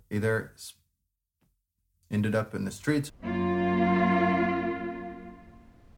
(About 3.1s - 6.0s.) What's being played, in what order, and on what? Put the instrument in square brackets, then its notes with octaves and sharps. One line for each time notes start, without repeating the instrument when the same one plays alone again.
[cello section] F#2 A#3 F4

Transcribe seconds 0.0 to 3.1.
either ended up in the streets